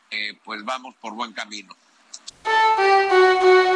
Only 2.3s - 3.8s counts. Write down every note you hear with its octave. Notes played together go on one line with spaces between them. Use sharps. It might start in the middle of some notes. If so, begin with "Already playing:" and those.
A4
G4
F#4
F#4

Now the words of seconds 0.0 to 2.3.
eh, pues vamos por buen camino.